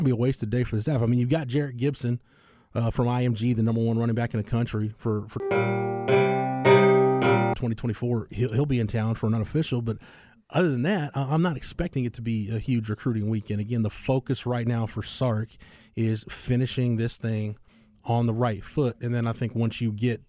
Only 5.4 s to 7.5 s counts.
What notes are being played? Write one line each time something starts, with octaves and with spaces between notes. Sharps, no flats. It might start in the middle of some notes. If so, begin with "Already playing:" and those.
Already playing: G4
A#2 G3
C3 G3
C3 G3 D#4
A#2 G3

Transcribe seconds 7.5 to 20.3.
2024. He'll, he'll be in town for an unofficial, but other than that, I'm not expecting it to be a huge recruiting weekend. Again, the focus right now for Sark is finishing this thing on the right foot. And then I think once you get